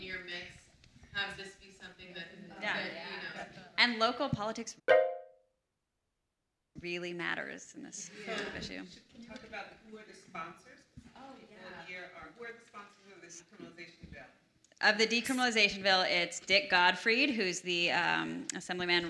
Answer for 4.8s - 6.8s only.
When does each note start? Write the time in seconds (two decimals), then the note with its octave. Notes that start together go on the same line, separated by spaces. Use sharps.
4.88 B4 C5 D#5 F5